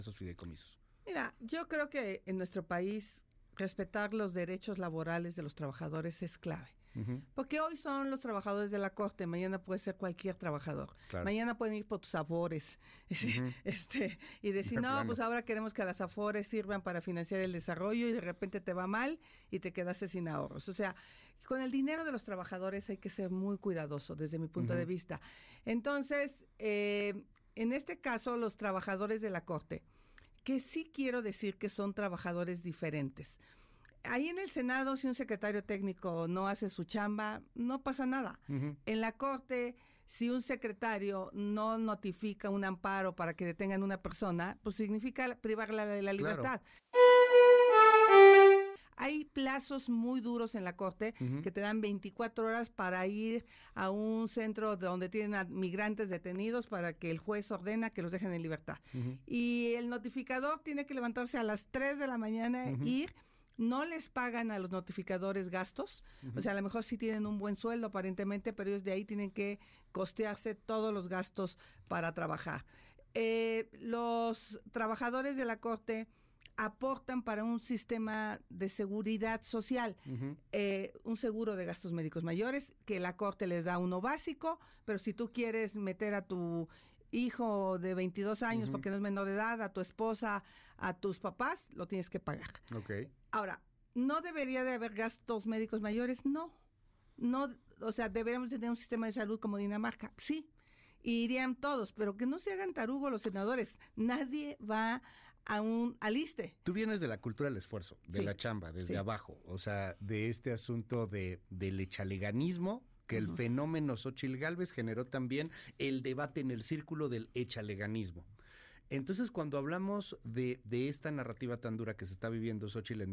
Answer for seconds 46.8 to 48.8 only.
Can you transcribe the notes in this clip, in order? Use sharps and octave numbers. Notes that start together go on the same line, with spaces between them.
B4
B4
A4
G4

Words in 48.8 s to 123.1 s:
Hay plazos muy duros en la Corte que te dan 24 horas para ir a un centro donde tienen a migrantes detenidos para que el juez ordena que los dejen en libertad. Y el notificador tiene que levantarse a las 3 de la mañana, e ir no les pagan a los notificadores gastos, o sea, a lo mejor sí tienen un buen sueldo aparentemente, pero ellos de ahí tienen que costearse todos los gastos para trabajar. Eh, los trabajadores de la Corte aportan para un sistema de seguridad social, eh, un seguro de gastos médicos mayores, que la Corte les da uno básico, pero si tú quieres meter a tu hijo de 22 años porque no es menor de edad, a tu esposa, a tus papás, lo tienes que pagar. Ahora, ¿no debería de haber gastos médicos mayores? No. No, o sea, deberíamos tener un sistema de salud como Dinamarca. Sí. irían todos, pero que no se hagan tarugo los senadores. Nadie va a un aliste. Tú vienes de la cultura del esfuerzo, de la chamba, desde abajo, o sea, de este asunto de del echaleganismo que el fenómeno Xochil Gálvez generó también el debate en el círculo del echaleganismo. Entonces, cuando hablamos de, de, esta narrativa tan dura que se está viviendo, Xochitl, en